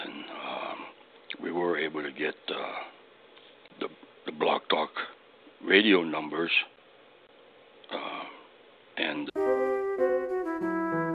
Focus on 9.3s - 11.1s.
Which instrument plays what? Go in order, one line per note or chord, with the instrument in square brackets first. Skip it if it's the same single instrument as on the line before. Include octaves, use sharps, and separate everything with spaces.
[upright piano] D#4 [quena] G4
[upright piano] C4
C4
[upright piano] C4 [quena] F#4
[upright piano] C4
[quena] F#4
E4
[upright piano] F#3 [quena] E4
[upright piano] E3